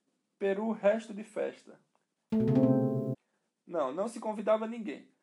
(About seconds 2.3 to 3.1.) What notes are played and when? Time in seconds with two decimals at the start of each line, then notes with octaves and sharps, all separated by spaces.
2.32 A3
2.40 B2
2.48 C#3
2.55 C4
2.63 C3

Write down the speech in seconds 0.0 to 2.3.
Peru resto de festa.